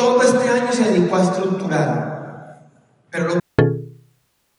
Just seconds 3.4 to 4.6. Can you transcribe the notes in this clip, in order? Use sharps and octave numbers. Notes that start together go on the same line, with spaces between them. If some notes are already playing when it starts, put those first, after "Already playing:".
B2 D#3 C#4 F4 G#4 A4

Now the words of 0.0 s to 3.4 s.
todo este año se dedicó a estructurar. Pero los